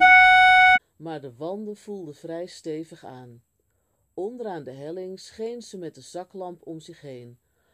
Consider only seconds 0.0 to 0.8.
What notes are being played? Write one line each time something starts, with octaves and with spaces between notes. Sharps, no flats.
F#5